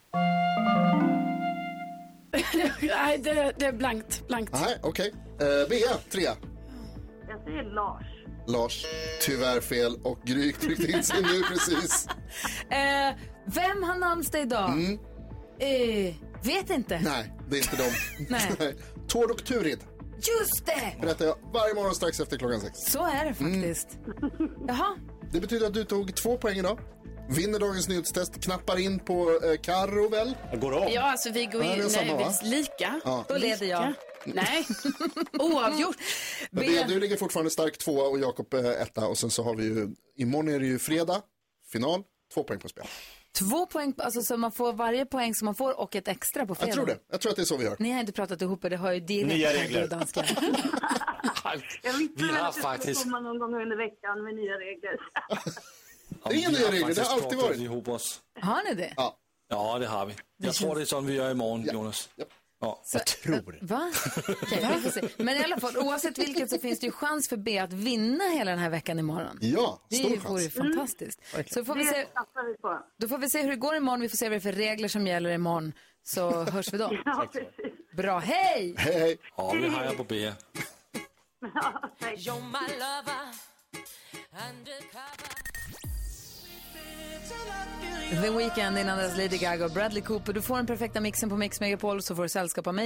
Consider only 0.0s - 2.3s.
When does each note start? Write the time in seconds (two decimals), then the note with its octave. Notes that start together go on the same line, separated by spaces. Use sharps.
0.13 F3 F5
0.57 A3
0.66 G3
0.75 F3
0.83 G3
0.93 D4 E5
1.00 C4 E4 F5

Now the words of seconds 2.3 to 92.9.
nej, det, det är blankt. blankt. Nej, okej. Eh, Bea, trea. Jag säger Lars. Lars, tyvärr fel. Och Gry tryckte in sig nu precis. Eh, vem har namnsdag idag? Eh, vet inte. Mm. Nej, det är inte dem. Nej. Tord och Turid Just det! berättar jag varje morgon strax efter klockan sex. Så är det faktiskt. Jaha. Det betyder att du tog två poäng idag. Vinner dagens nyhetstest, knappar in på eh, Karo väl? Går Ja, alltså vi går in det är samma, nej, vi lika. Ja. Då leder jag. Nej, oavgjort. Men Bea, du ligger fortfarande stark tvåa och Jakob eh, etta. Och sen så har vi ju, imorgon är det ju fredag, final, två poäng på spel. Två poäng, alltså så man får varje poäng som man får och ett extra på fredag. Jag tror det. Jag tror att det är så vi gör. Ni har inte pratat ihop er, det har ju direkt Nya regler. dansken. Jag Vi har det faktiskt- komma någon gång under veckan med nya regler. Det är inga nya regler, det har alltid varit. ihop oss. Har ni det? Ja. Ja, det har vi. Jag tror det är sånt vi gör imorgon, Jonas. Ja. Jag tror. Va? Okej, vi får se. Men i alla fall, oavsett vilket så finns det ju chans för B att vinna hela den här veckan imorgon. Ja, Det stor vore ju chans. fantastiskt. Så får vi Det se, då får vi se hur det går imorgon. Vi får se vad det är för regler som gäller imorgon. Så hörs vi då. Ja. Bra, hej! Hej, hej. Ja, vi hejar på B. The Weeknd innan dess Lady Gaga och Bradley Cooper. Du får den perfekta mixen på Mix Megapol så får du sällskap av mig.